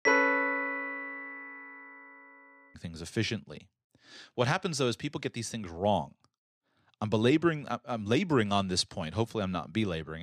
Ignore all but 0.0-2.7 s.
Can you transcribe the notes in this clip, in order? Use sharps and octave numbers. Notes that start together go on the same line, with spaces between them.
C#4 A4 B4 B6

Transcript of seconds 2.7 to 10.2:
things efficiently. What happens though is people get these things wrong. I'm belaboring I'm laboring on this point. Hopefully I'm not belaboring